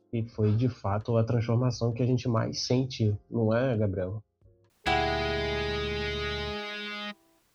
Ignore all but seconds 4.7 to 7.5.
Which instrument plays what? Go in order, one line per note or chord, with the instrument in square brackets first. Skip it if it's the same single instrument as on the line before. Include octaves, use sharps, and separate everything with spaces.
[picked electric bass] D2 A#2 [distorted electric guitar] G#3 [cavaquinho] E4 G4 F#5 [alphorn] G#4